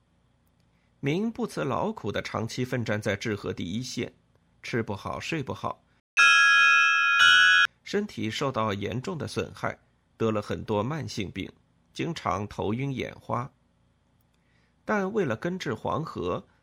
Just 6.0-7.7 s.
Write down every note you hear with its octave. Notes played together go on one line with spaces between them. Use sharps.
E6 F6 G#6 D#7 E7
F6 F#6 G#6 F#7